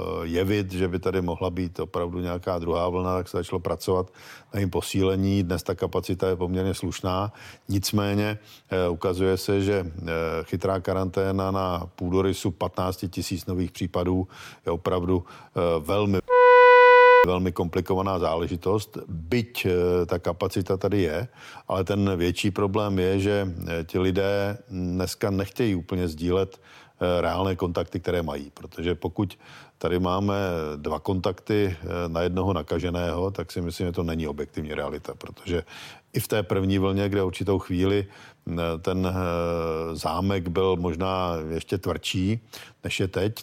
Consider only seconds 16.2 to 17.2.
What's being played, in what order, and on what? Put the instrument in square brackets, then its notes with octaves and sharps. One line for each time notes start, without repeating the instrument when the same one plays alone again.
[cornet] B4